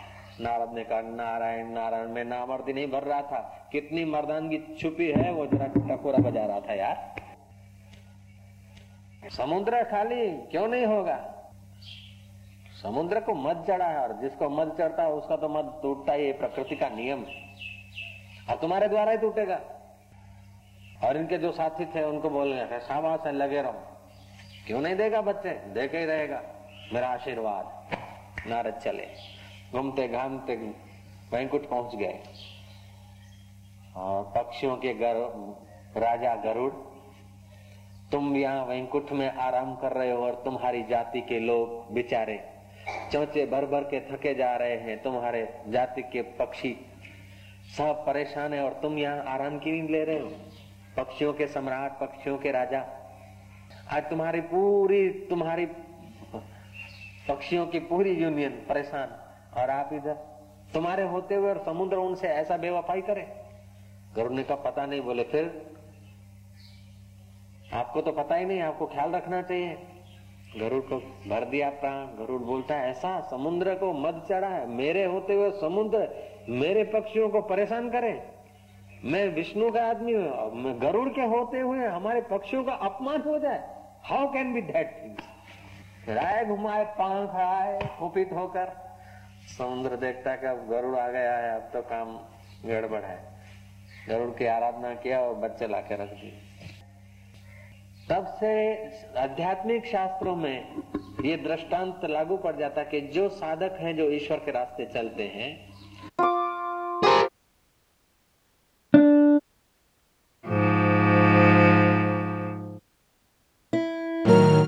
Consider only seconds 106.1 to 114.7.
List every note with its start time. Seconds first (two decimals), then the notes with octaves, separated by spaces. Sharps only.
106.19 F4 D6
107.03 G4 G#4 A#4 C5
108.94 D4
110.48 G#2 F3
113.73 E4
114.25 A2 D#3 F#3 A#4 F6